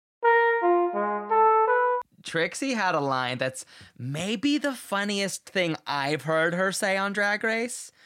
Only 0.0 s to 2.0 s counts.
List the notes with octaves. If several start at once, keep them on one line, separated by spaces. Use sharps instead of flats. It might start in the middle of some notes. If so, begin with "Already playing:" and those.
A#4
F4
G#3
A4
B4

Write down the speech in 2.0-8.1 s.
Trixie had a line that's maybe the funniest thing I've heard her say on Drag Race.